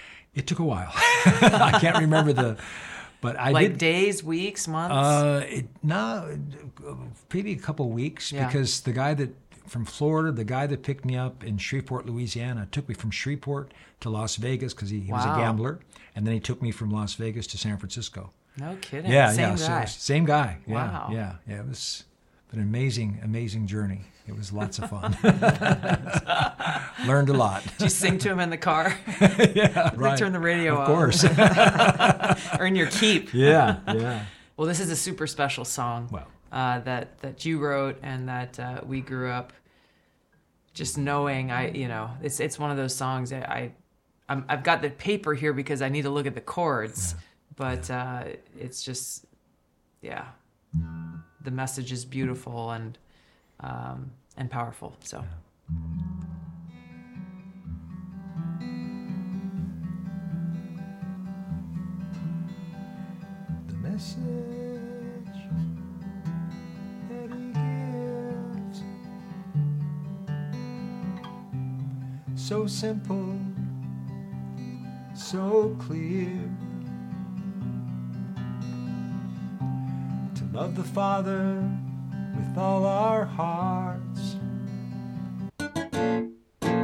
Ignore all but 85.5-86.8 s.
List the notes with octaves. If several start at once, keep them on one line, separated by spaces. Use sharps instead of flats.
D4
C#4 E4
A#2 F3 A3 C#4 D4 F4
A#2 F3 A3 C#4 E4 G4